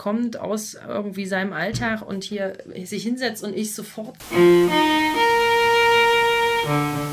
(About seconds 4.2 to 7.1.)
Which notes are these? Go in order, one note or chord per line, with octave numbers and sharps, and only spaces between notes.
F3
D#4
A#4
D3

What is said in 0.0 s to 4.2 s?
kommt aus irgendwie seinem Alltag und hier sich hinsetzt und ich sofort